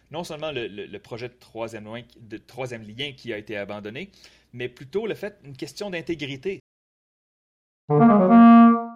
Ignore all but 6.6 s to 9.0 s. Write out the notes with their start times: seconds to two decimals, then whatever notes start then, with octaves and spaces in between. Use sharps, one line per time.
7.90 D3
7.99 A#3
8.09 G#3
8.19 F#3
8.29 A#3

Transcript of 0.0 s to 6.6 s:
non seulement le, projet de troisième, de troisième lien qui a été abandonné, mais plutôt le fait, une question d'intégrité.